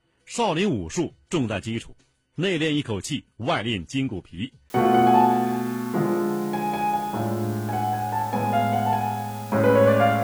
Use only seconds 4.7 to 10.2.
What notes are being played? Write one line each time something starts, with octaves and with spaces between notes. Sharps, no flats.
B2 A3 F4 F#5
F#5
G#5
A5
D3 F3 G#3
G#5
G#5
G#5
A2 G#3 D4 F4
G#5
F#5
G#5
A5
A2 G#3 B3 G#5
F5
F#5
A5
G#5
A2 G#3 C#4
B4
C#5
D5
F5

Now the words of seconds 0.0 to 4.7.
少林武术重在基础，内练一口气，外练筋骨皮，